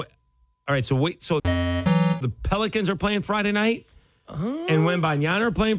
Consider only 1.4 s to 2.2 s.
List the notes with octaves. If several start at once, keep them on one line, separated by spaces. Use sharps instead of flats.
F2 D#5
E3 F#3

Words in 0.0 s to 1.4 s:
all right. So, wait. So